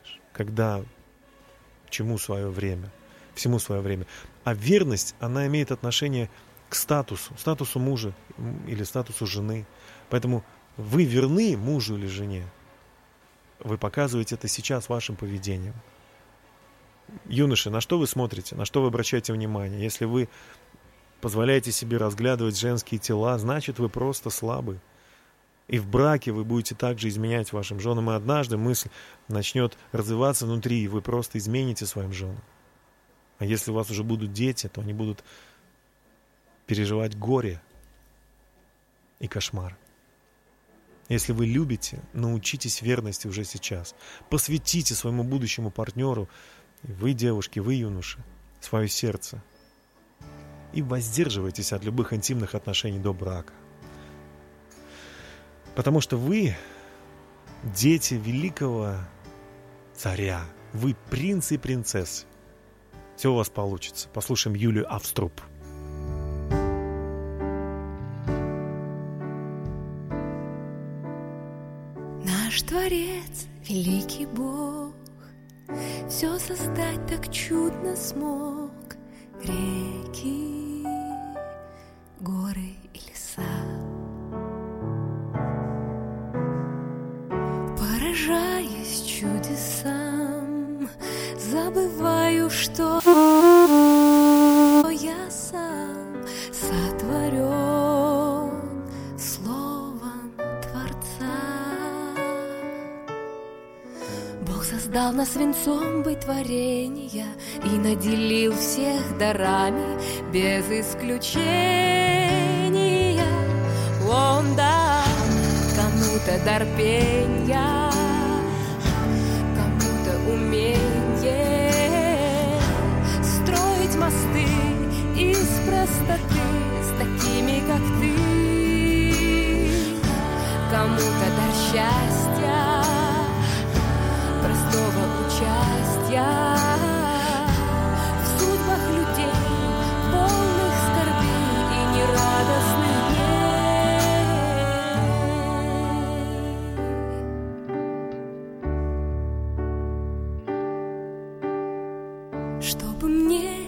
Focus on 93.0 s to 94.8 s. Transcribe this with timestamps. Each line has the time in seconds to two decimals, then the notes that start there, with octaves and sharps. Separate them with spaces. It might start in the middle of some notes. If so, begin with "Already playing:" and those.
93.06 F4
93.14 D#4
93.41 F4
93.67 D4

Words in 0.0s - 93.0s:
когда, чему свое время, всему свое время. А верность, она имеет отношение к статусу, статусу мужа или статусу жены. Поэтому вы верны мужу или жене. Вы показываете это сейчас вашим поведением. Юноши, на что вы смотрите, на что вы обращаете внимание? Если вы позволяете себе разглядывать женские тела, значит вы просто слабы. И в браке вы будете также изменять вашим женам. И однажды мысль начнет развиваться внутри, и вы просто измените своим женам. А если у вас уже будут дети, то они будут переживать горе и кошмар. Если вы любите, научитесь верности уже сейчас. Посвятите своему будущему партнеру, вы, девушки, вы, юноши, свое сердце. И воздерживайтесь от любых интимных отношений до брака. Потому что вы дети великого царя. Вы принцы и принцессы. Все у вас получится. Послушаем Юлию Авструб. Наш Творец, великий Бог, все создать так чудно смог. Реки, горы